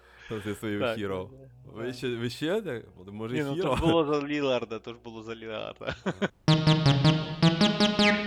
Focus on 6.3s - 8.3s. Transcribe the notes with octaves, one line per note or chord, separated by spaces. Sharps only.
D#3
D#3
C#3
D#3
E3
G#3
G#3
G#3